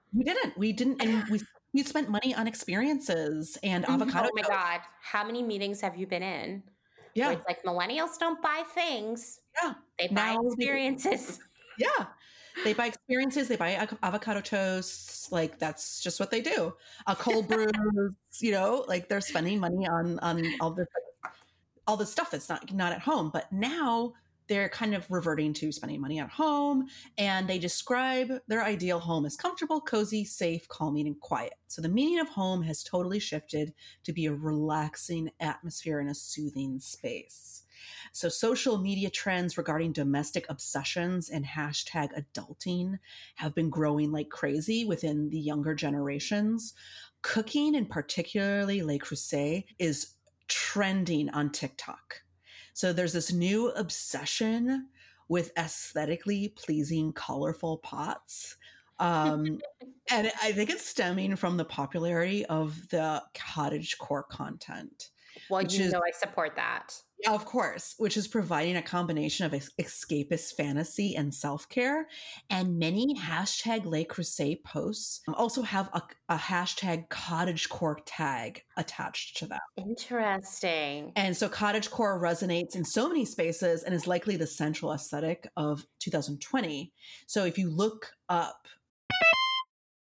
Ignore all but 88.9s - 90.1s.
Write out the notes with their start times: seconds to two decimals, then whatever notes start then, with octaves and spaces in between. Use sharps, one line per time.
89.11 F#5
89.22 E5
89.33 C6